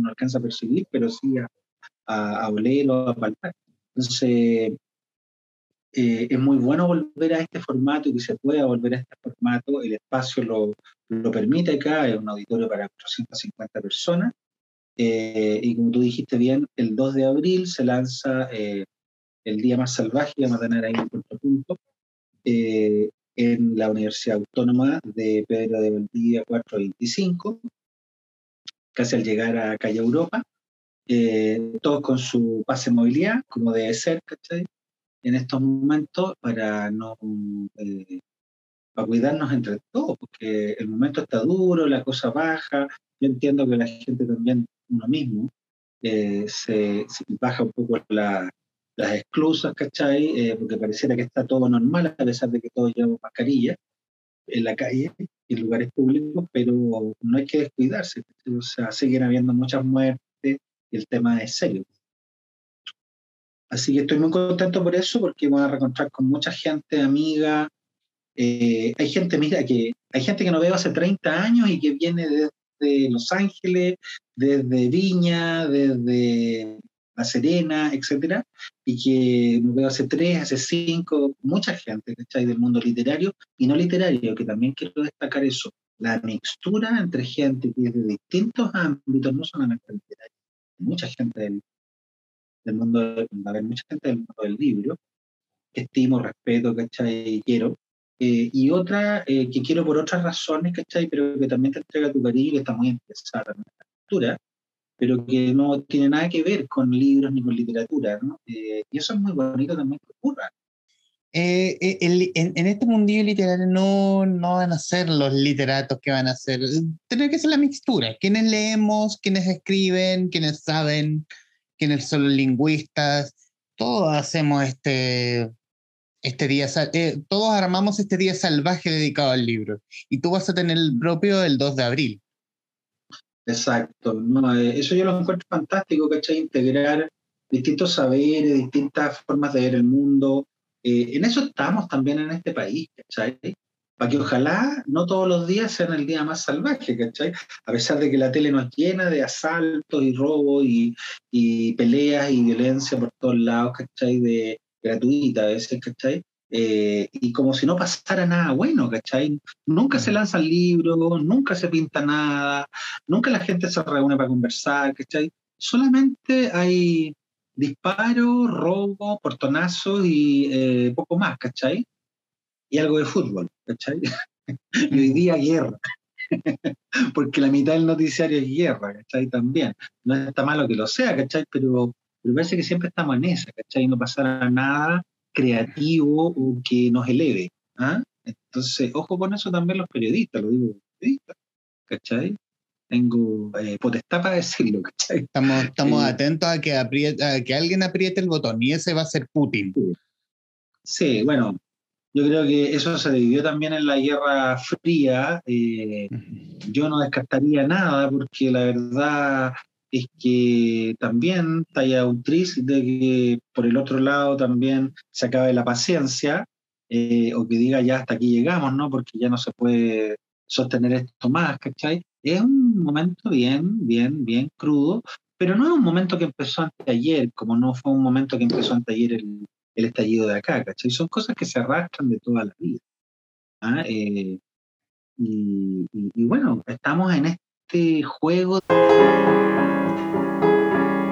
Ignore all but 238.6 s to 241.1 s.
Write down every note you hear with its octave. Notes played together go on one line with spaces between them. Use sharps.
E3 G#4 C5
G#4
G3 C#4
G#4
E3 G#4
G3 C#4
E3
G3 C#4
E3 G#4
G3 C#4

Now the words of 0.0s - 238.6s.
no alcanza a percibir, pero sí a, a, oler o a palpar. Entonces, eh, es muy bueno volver a este formato y que se pueda volver a este formato. El espacio lo, lo permite acá, es un auditorio para 450 personas. Eh, y como tú dijiste bien, el 2 de abril se lanza eh, el Día Más Salvaje, vamos a tener ahí un punto eh, en la Universidad Autónoma de Pedro de Valdivia 425, casi al llegar a Calle Europa, eh, todos con su pase de movilidad, como debe ser, ¿cachai? En estos momentos para no eh, para cuidarnos entre todos, porque el momento está duro, la cosa baja. Yo entiendo que la gente también, uno mismo, se, se, baja un poco la, las exclusas, ¿cachai? Eh, porque pareciera que está todo normal, a pesar de que todos llevamos mascarilla en la calle, en lugares públicos, pero no hay que descuidarse, o sea, siguen habiendo muchas muertes y el tema es serio. Así que estoy muy contento por eso, porque voy a reencontrar con mucha gente, amiga. Eh, hay gente, mira, que hay gente que no veo hace 30 años y que viene desde Los Ángeles, desde Viña, desde la Serena, etcétera, y que veo hace tres, hace cinco, mucha gente, ¿cachai? Del mundo literario y no literario, que también quiero destacar eso, la mixtura entre gente que es de distintos ámbitos, no solamente literario, mucha gente del, del mundo, va a haber mucha gente del mundo del libro, que estimo, respeto, ¿cachai? Quiero. Eh, y otra eh, que quiero por otras razones, ¿cachai? Pero que también te entrega tu cariño y está muy interesada en la lectura, pero que no tiene nada que ver con libros ni con literatura, ¿no? Eh, y eso es muy bonito también que ocurra. Eh, eh, en, este mundillo literario no, no van a ser los literatos que van a ser, tiene que ser la mixtura, quienes leemos, quienes escriben, quienes saben, quienes son los lingüistas, todos hacemos este, este día, todos armamos este día salvaje dedicado al libro, y tú vas a tener el propio el 2 de abril. Exacto, no, eh, eso yo lo encuentro fantástico, ¿cachai? Integrar distintos saberes, distintas formas de ver el mundo. Eh, en eso estamos también en este país, ¿cachai? Para que ojalá no todos los días sean el día más salvaje, ¿cachai? A pesar de que la tele nos llena de asaltos y robos y, y peleas y violencia por todos lados, ¿cachai? De gratuita a veces, ¿cachai? Eh, y como si no pasara nada bueno, ¿cachai? Nunca se lanzan libros, nunca se pinta nada, nunca la gente se reúne para conversar, ¿cachai? Solamente hay disparos, robos, portonazos y eh, poco más, ¿cachai? Y algo de fútbol, ¿cachai? y hoy día guerra. Porque la mitad del noticiario es guerra, ¿cachai? También. No está malo que lo sea, ¿cachai? Pero, pero parece que siempre estamos en esa, ¿cachai? No pasará nada creativo o que nos eleve. ¿ah? Entonces, ojo con eso también los periodistas, lo digo periodistas, ¿cachai? Tengo eh, potestad para decirlo, ¿cachai? Estamos, estamos atentos a que alguien apriete el botón y ese va a ser Putin. Sí, bueno, yo creo que eso se dividió también en la Guerra Fría. Eh, yo no descartaría nada porque la verdad es que también un triste de que por el otro lado también se acabe la paciencia eh, o que diga ya hasta aquí llegamos, ¿no? Porque ya no se puede sostener esto más, ¿cachai? Es un momento bien, bien, bien crudo, pero no es un momento que empezó anteayer, como no fue un momento que empezó anteayer el, el estallido de acá, ¿cachai? Son cosas que se arrastran de toda la vida. ¿ah? Eh, y, y, bueno, estamos en, este juego